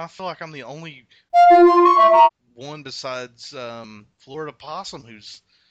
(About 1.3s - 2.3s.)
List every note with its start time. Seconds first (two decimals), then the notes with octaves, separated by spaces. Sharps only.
1.33 F5
1.50 F4
1.65 C6
1.84 C#6
1.97 E5
2.12 A#5